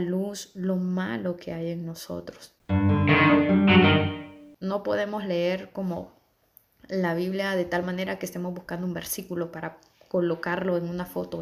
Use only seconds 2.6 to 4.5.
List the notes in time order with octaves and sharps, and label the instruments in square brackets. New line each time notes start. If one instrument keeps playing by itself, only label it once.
[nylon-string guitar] G2
D3
[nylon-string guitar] D3 [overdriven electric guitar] D#3
[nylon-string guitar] D4
G3
[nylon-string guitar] G2 [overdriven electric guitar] F#3
[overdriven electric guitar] D#3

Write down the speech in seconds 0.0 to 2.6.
luz lo malo que hay en nosotros.